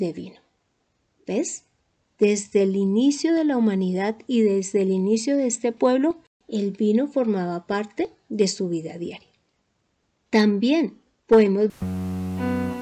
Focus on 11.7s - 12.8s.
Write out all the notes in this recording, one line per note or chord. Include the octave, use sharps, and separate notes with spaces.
F#2 F#3
B3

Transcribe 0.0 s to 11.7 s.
de vino. ¿Ves? Desde el inicio de la humanidad y desde el inicio de este pueblo, el vino formaba parte de su vida diaria. También podemos